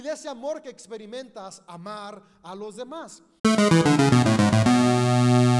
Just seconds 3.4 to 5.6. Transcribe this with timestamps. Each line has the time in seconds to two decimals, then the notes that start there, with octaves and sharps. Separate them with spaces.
3.45 A3
3.58 G#3
3.71 E3
3.85 D3
3.99 C#3
4.12 B2
4.26 A2
4.39 G#2
4.52 A2
4.66 B2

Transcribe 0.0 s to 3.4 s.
de ese amor que experimentas, amar a los demás.